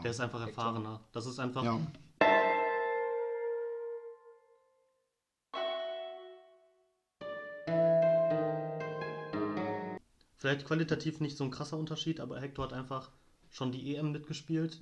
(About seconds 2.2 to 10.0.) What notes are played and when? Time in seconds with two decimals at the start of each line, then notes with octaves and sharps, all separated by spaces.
2.21 A#4 C5 E5 A5
5.54 F#4 E5 C#6
7.21 D5
7.67 E3
8.02 C5
8.30 D#3
8.80 C5
9.01 G#5
9.33 G#2
9.57 F#3